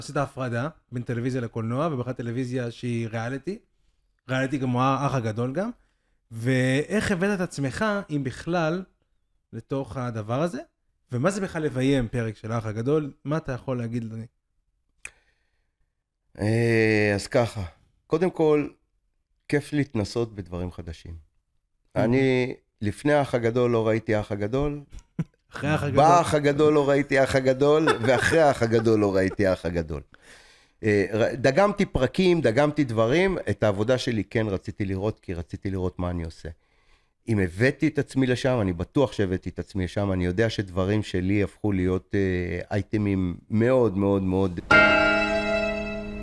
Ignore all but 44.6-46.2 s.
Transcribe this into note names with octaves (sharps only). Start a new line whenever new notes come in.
G#3 D#4 E5 F6 G6 C7